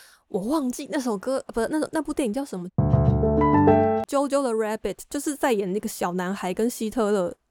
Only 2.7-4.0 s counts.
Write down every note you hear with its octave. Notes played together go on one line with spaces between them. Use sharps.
D2
D2
D2
A3
D3 B5
G2 A5
A3 E5 G5